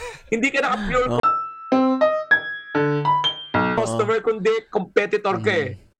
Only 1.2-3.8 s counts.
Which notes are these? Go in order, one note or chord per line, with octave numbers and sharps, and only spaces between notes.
E6
C4
D#5
G#6
D3
B5
G7
B1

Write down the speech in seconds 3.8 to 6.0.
customer, kundi competitor ka eh.